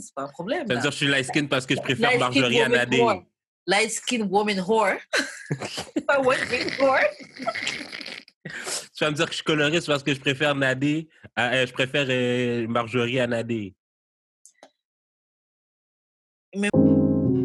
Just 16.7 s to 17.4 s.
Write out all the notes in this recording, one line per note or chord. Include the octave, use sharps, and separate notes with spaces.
F#2 D#3 G#3 C4
C3 F#3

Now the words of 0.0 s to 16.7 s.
c'est pas un problème. Ça veut là. dire que je suis light skin parce que je préfère Marjorie Anadé. Light skin woman whore. Tu vas me dire que je suis coloriste parce que je préfère Nadé, à- euh, je préfère euh, Marjorie à Nadé. Mais